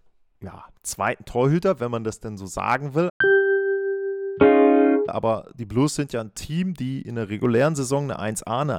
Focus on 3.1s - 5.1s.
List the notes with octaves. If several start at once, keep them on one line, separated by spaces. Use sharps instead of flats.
G4 G6
C#4 D#4 F4 G#4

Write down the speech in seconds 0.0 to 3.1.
ja, zweiten Torhüter, wenn man das denn so sagen will.